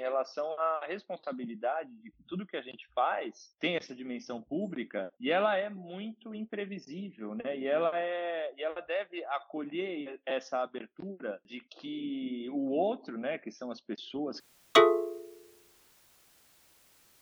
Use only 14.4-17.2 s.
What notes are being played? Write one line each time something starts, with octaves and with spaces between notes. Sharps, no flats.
F4 G#4 A4 E5 C#6 D#6